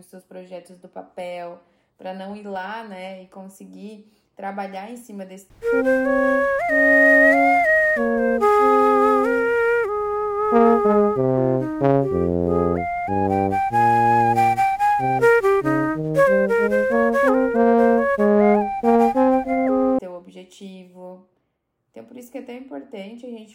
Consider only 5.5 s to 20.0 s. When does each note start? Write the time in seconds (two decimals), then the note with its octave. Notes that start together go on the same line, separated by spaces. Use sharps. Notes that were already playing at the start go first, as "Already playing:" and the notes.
5.63 A#4
5.73 C4
5.84 C5
6.06 C#5
6.60 F5
6.69 C#4 D#5
7.33 F5
7.65 D#5
7.97 A#3 C#5
8.18 C5
8.40 G#4
8.61 C4
9.25 A#4
9.85 G4
9.88 G#4
10.52 A#3
10.85 G#3
11.16 C3 G4
11.38 F4
11.59 D#4
11.81 C#3
12.01 G4
12.12 F2
12.44 G#4
12.76 F5
13.08 G2 G#5
13.29 G5
13.51 G5
13.71 A#2 G#5
14.35 G5
14.57 G5
14.79 G#5
14.99 C3 G5
15.21 A#4
15.42 G4
15.63 C#3 D#4
15.95 D#3
16.16 C#5
16.27 G3 C5
16.48 A#4
16.59 G#3
16.70 C5
16.91 A#3 C#5
17.13 C#5
17.23 C4
17.28 G#4
17.34 A#4
17.55 A#3 C5
17.77 C5
17.98 C#5
18.18 G#3 C#5
18.40 F5
18.55 G#5
18.61 G5
18.83 A#3 G5
18.99 G5
19.15 C4 G#5
19.31 G5
19.47 C4 F5
19.68 G#4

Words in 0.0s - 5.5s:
os seus projetos do papel, para não ir lá, né, e conseguir trabalhar em cima desse